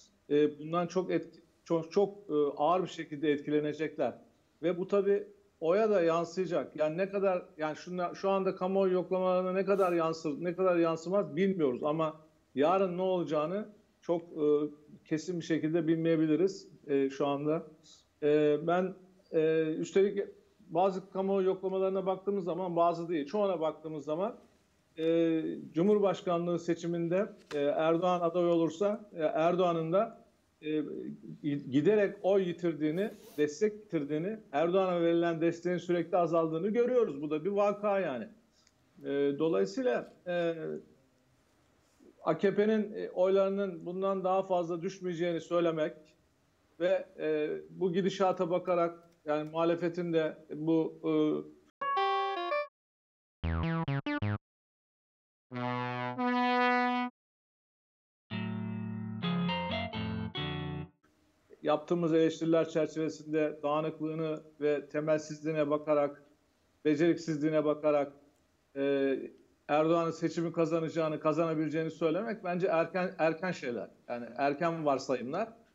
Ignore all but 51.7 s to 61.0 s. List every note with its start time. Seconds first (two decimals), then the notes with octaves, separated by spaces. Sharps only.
51.81 C#5
51.97 G4
52.36 F4
52.51 D5
53.44 E2
53.63 E3
53.88 C#3
54.06 D4
54.22 G#2
55.53 B2
56.17 B3
58.31 A2 F#3
59.22 C#2 F3 G#4
59.48 F2 C5 A#5
59.69 F#2 A#3 C#5 E5 F5
59.93 F2 A2 A4
60.35 F2 D3 F#4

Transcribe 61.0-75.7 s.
yaptığımız eleştiriler çerçevesinde dağınıklığını ve temelsizliğine bakarak, beceriksizliğine bakarak e, Erdoğan'ın seçimi kazanacağını, kazanabileceğini söylemek bence erken erken şeyler. Yani erken varsayımlar.